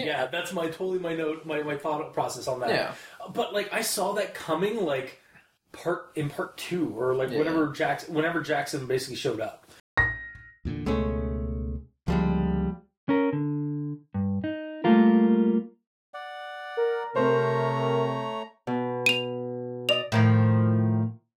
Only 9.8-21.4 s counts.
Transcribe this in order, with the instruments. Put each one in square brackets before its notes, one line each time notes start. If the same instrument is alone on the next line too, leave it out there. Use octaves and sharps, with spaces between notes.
[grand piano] A#6
[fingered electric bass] E2 A#2 D3
[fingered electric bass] C#2 B2 [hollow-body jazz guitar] G#3 A3 C#4
[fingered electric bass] C#2 D3 A#3 [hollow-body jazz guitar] F3 G3 G#3
[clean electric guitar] C#4 A#4
D3
G2
D#4
G3 A3 A#3 F4 A#4
[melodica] D5 F#5
[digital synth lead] A#4
[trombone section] C3 [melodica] A3 C#5 A#5 [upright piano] C4 C5
[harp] B2
[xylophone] D#7 F7
[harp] D5 D#5 D#6 [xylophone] F7
[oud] A2 D#3 F3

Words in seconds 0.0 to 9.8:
Yeah. that's my totally my note my, my thought process on that. Yeah. But like I saw that coming like part in part two or like Yeah. whenever Jackson whenever Jackson basically showed up.